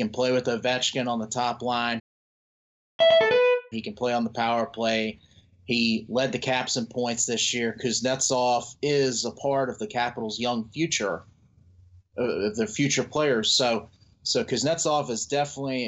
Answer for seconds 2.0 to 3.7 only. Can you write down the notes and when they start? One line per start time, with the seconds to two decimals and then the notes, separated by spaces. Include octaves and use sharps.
3.00 E5
3.11 E5
3.21 A4
3.31 B4